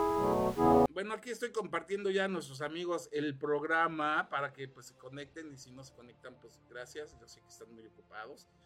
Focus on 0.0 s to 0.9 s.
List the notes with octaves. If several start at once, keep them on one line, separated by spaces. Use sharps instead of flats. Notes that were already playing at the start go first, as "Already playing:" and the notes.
Already playing: E4 G#4
B2 F#3 A3
E2 C#3 E3 B3 E4 G#4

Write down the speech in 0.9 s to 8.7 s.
Bueno, aquí estoy compartiendo ya a nuestros amigos el programa para que pues se conecten y si no se conectan, pues gracias. Yo sé que están muy ocupados,